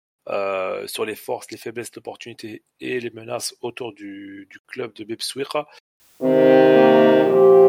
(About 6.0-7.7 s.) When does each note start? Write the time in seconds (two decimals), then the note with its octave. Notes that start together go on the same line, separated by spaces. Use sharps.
6.21 C3 D#3 C4
6.73 A#3
7.24 A#2 F3 G4